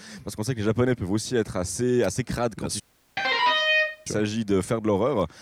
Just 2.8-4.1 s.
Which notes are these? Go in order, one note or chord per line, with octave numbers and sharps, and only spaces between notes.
G5
C5
A#4
B5
D#5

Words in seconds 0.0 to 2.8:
parce qu'on sait que les japonais peuvent aussi être assez, assez crades quand Bien il